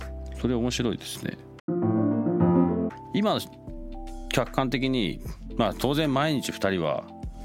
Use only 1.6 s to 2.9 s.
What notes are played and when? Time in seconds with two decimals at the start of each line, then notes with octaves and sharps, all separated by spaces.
1.68 F3
1.82 A2
1.97 D4
2.11 A#3
2.26 F3
2.40 F2
2.55 C4
2.69 A3